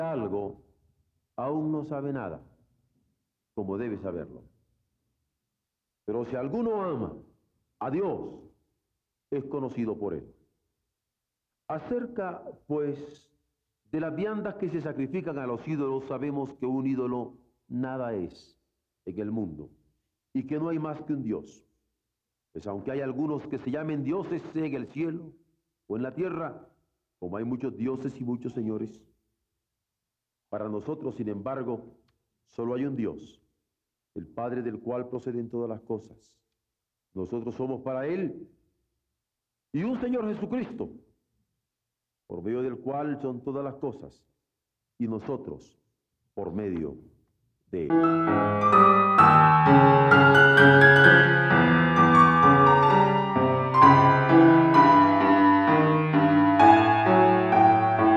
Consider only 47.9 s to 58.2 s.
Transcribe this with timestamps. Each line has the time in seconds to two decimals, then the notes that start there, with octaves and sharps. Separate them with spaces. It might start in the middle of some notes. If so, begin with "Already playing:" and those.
Already playing: E3
48.03 E6
48.27 G#2
48.61 D6
48.72 G3 D#6
49.18 D#2 E6
49.66 C#3
50.11 C#3 F6
50.35 F#6
50.57 C#3 G6
50.81 G#6
50.96 F#6
51.04 F3 G6
51.50 E2
51.96 E2 D6
52.15 C#6
52.20 D6
52.43 C#3 D6
52.66 A#5
52.83 A5
52.90 G3 A#5
53.35 C3
53.74 C6
53.82 C#2 B5
54.29 E3
54.74 G2 B5
55.20 G2
55.67 D#3
56.13 G2
56.59 A2 G#5
57.06 F#3
57.52 A2 G5
57.98 A2